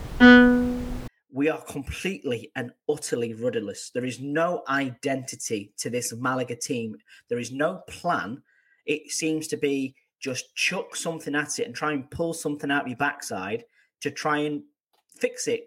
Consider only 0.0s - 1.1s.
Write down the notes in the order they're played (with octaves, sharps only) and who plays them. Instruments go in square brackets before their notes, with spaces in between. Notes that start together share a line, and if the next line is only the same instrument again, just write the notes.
[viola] B3